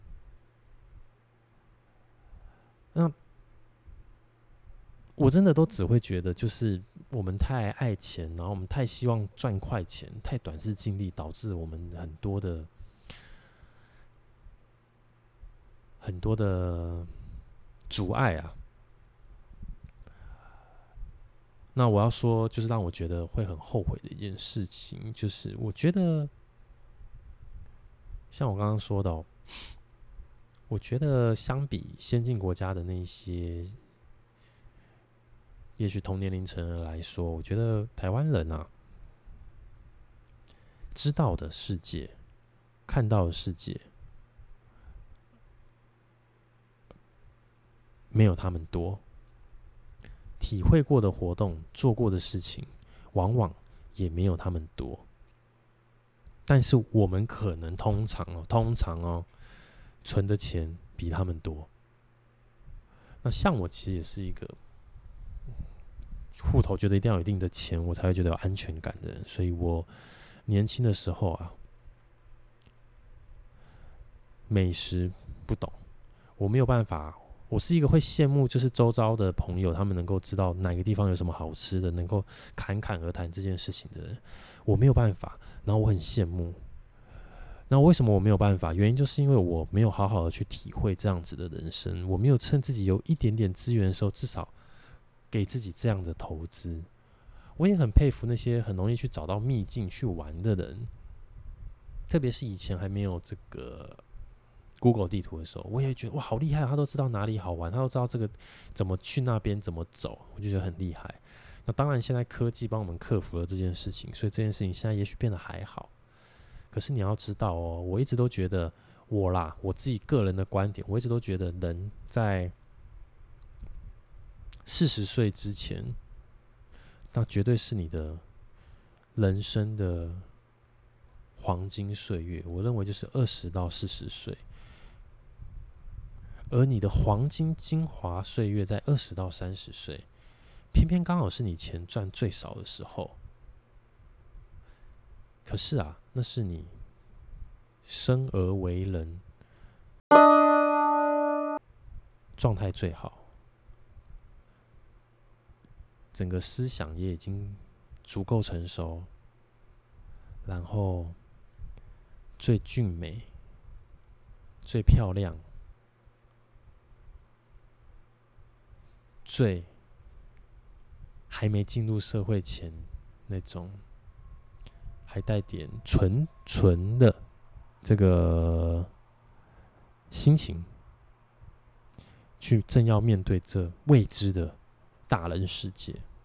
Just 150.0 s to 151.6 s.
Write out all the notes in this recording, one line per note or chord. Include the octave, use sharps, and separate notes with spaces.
D4 D#5